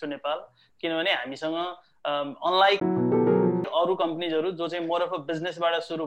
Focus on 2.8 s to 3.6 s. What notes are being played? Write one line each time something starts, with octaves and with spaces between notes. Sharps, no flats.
F#3 E4 F#4
B2
B2 G4 A4
F#3 G#4 A#4
F3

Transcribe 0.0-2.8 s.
to Nepal किनभने हामीसँग अनलाइक